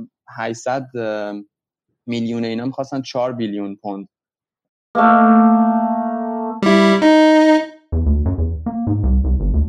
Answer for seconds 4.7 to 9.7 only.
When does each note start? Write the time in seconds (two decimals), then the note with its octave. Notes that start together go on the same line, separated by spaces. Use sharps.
4.95 A3 A#3
6.62 G3 E4
7.02 D#4
7.92 E2
8.06 D2
8.25 F#2
8.38 E2
8.66 A#3
8.87 G#2
9.03 C2
9.24 C2
9.40 G1
9.54 D2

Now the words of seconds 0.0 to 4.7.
800 میلیون اینا می‌خواستن 4 بیلیون پوند